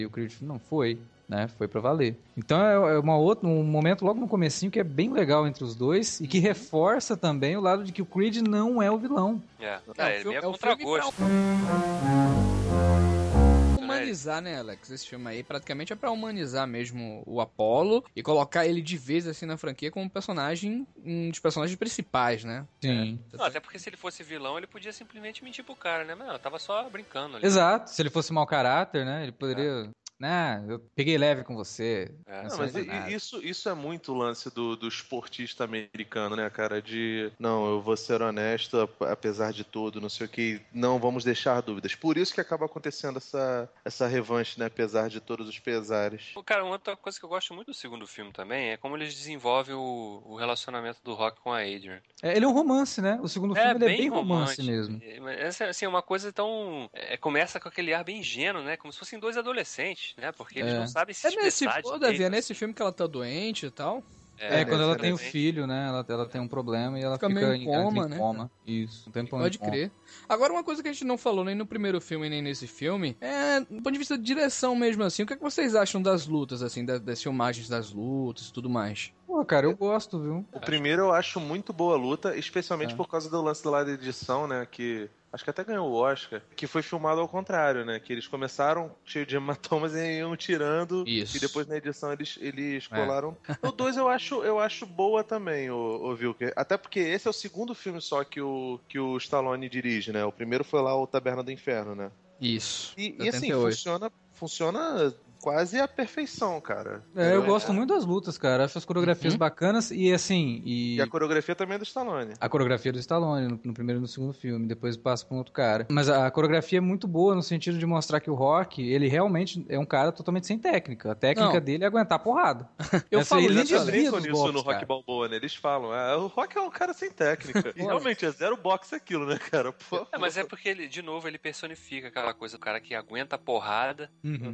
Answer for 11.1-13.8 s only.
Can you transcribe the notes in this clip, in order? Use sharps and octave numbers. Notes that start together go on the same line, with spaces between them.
G3
F3
C#3
G1
F2
C#2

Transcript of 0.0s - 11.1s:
E o Creed não foi, né? Foi pra valer. Então é, é uma outra, um momento logo no comecinho que é bem legal entre os dois e que reforça também o lado de que o Creed não é o vilão. É, É, é, o ele filme, é o contra filme pra né?